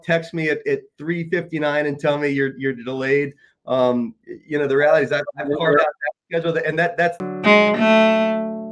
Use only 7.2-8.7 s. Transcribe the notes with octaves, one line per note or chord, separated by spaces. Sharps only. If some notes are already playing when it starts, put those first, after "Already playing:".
Already playing: D3 F#3
G#3
A3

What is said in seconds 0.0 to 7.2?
text me at, at 359 and tell me you're you're delayed. Um you know the reality is i've, I've carved out that schedule and that that's